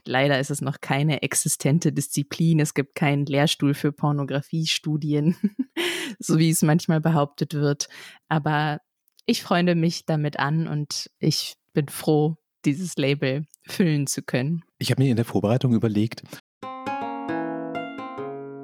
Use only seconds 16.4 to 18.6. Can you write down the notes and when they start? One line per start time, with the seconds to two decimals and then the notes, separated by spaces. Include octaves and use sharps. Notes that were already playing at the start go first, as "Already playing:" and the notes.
16.63 C4
16.86 C#4
17.01 A#3
17.29 E3
17.75 F5
17.98 C4
18.18 C#3